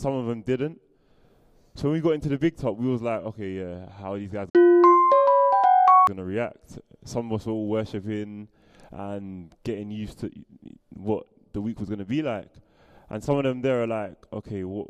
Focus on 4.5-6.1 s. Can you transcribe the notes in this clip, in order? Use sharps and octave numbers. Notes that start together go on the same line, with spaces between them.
F4
C6
C#5
B5
G5
F#5
C#6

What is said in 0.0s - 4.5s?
some of them didn't. So when we got into the big top, we was like, okay, yeah, how are these guys